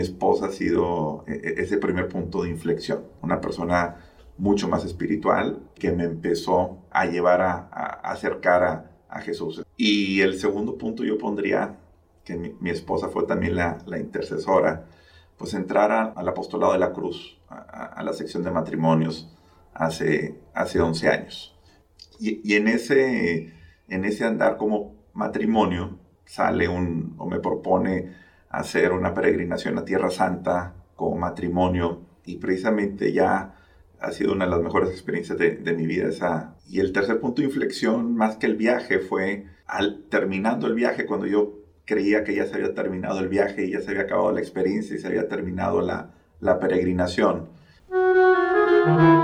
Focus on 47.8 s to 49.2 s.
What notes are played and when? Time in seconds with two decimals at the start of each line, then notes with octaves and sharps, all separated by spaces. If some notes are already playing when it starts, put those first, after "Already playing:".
47.91 F#4
48.13 F#4
48.34 F4
48.54 G#4
48.66 F4
48.86 D#3
48.98 E4